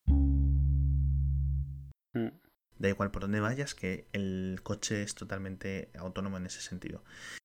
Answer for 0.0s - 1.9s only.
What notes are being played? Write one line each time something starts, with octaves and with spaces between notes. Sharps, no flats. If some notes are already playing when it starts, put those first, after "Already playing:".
C#2 F#3 C#4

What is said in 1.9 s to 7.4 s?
Mm. Da igual por dónde vayas, que el coche es totalmente autónomo en ese sentido.